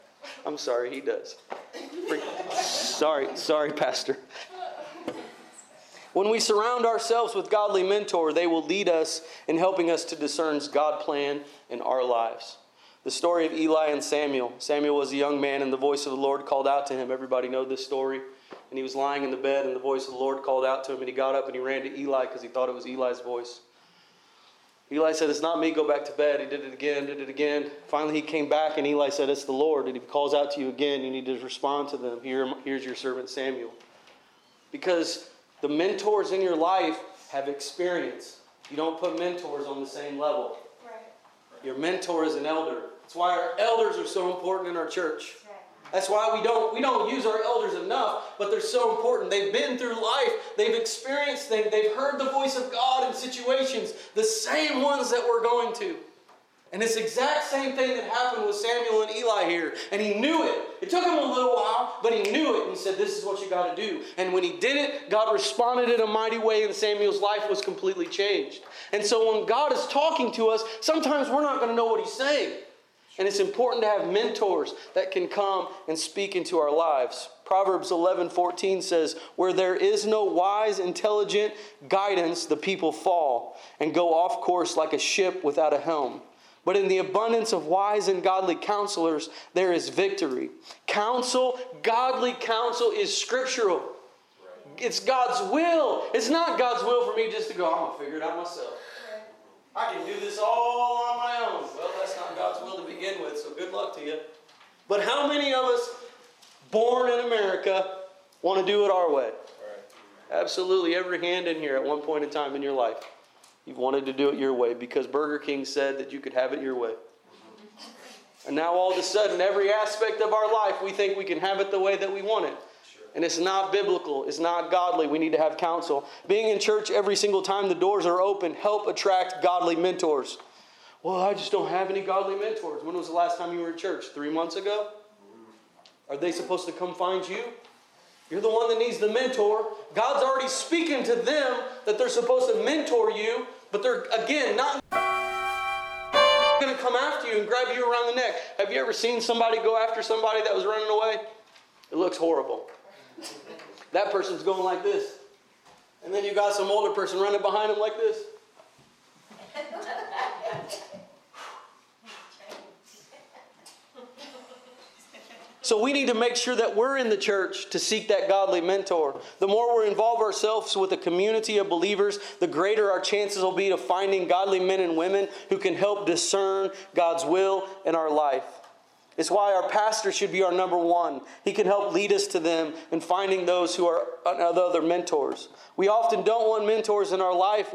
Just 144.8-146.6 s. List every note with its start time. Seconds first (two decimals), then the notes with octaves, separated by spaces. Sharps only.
144.92 F#4 E5 G5
146.13 F#4 C5 D5 A5